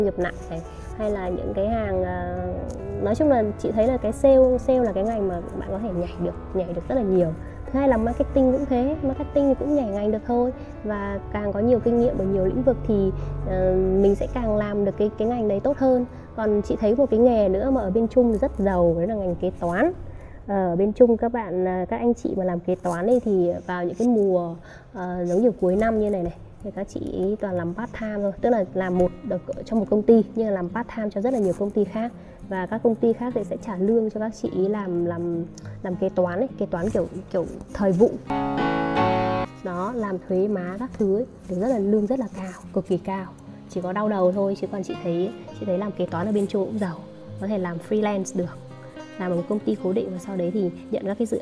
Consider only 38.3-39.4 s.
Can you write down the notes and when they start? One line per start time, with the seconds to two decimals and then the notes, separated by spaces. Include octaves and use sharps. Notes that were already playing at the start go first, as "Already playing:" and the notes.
Already playing: C#3 G#3 C#4 F#5 A5
38.57 E3 A3 C#4
38.96 A2 F#3 C#4 F#5 A5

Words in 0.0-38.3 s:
nghiệp nặng này. Hay là những cái hàng uh, Nói chung là chị thấy là cái sale, sale là cái ngành mà bạn có thể nhảy được, nhảy được rất là nhiều. Thứ hai là marketing cũng thế marketing thì cũng nhảy ngành được thôi. Và càng có nhiều kinh nghiệm ở nhiều lĩnh vực thì uh, mình sẽ càng làm được cái cái ngành đấy tốt hơn. Còn chị thấy một cái nghề nữa mà ở bên trung rất giàu đấy là ngành kế toán. Ờ, ở bên trung các bạn à, các anh chị mà làm kế toán ấy thì vào những cái mùa uh, giống như cuối năm như này này thì các chị toàn làm part time thôi tức là làm một được trong một công ty nhưng là làm part time cho rất là nhiều công ty khác. Và các công ty khác thì sẽ trả lương cho các chị làm làm làm kế toán ấy. Kế toán kiểu kiểu thời vụ